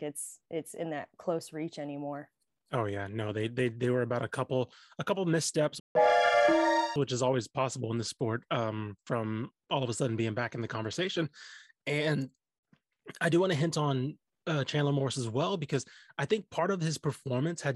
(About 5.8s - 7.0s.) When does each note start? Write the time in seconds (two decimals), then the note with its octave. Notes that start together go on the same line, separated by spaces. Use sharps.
5.95 B4 D5 D#5 F5 G#5 G#6
6.48 E4 D#5 A#5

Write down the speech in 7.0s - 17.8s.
which is always possible in the sport, um, from all of a sudden being back in the conversation. And I do want to hint on uh, Chandler Morris as well because I think part of his performance had